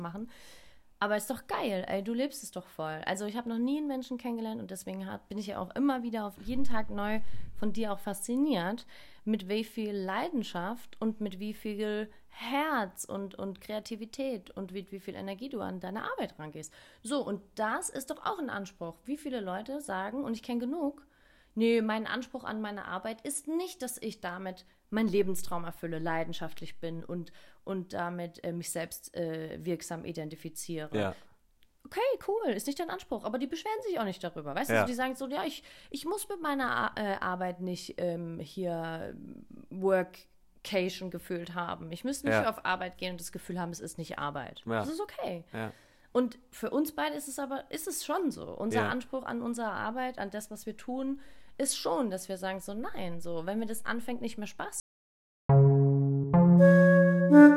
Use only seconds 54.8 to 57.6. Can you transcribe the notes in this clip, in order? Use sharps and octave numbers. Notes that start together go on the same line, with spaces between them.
C#3
F3
C#5
D4